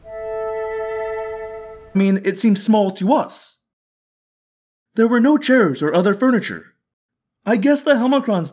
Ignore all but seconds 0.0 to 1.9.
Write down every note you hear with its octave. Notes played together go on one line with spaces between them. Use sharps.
A4 E5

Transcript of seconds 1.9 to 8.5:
mean, it seemed small to us. There were no chairs or other furniture. I guess the Helmacrons